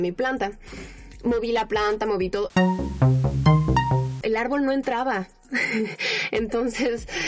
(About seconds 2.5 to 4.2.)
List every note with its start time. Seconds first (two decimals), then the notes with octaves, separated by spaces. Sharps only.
2.56 F#3 A#5
2.79 C#2
3.02 C3
3.24 C#2
3.46 D#3 C6
3.68 C2
3.77 A#5
3.91 C3